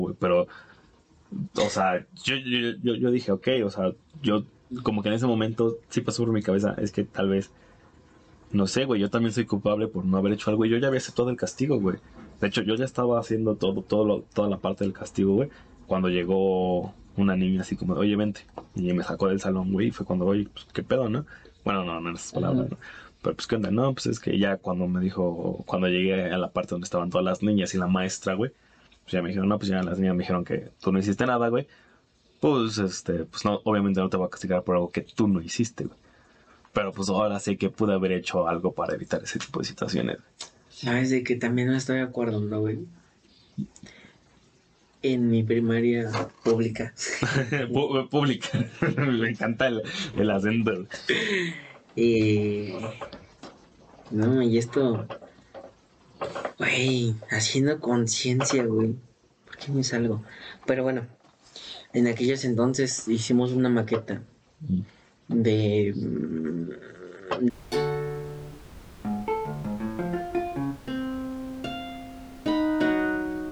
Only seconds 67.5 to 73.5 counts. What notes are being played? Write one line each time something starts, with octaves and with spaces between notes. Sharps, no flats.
D3 F#4 A4 F#5
G#2
A4
D2
G#2
A2
F3
F4
F4
C#3
C4
F5
D#4 F#5 B5
F#3 D#4 F#5